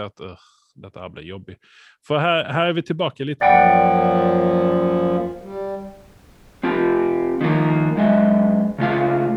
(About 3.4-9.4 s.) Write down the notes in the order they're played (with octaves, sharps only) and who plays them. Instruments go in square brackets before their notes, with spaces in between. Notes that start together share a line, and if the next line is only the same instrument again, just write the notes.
[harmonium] F#2 A#2 F3 [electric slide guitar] D5 F#5 G5
[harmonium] G3
[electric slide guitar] C4 F4 G4
D#3 F3 A#3
F#2 G#3 D#5 E5
C#3 A3 F4 F5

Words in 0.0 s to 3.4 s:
jeg at «Åh, dette her blir jobbig. For her, her er vi tilbake litt